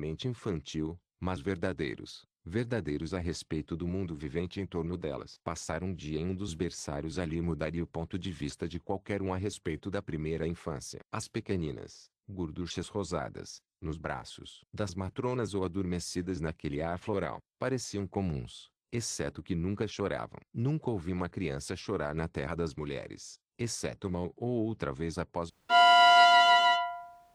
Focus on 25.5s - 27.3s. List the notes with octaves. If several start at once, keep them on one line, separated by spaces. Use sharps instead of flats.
F5 B5